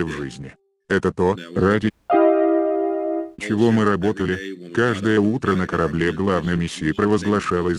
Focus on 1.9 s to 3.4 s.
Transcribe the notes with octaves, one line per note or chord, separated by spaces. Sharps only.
E4 G4 D#5 F5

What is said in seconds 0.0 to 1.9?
в жизни жизни. Это то, ради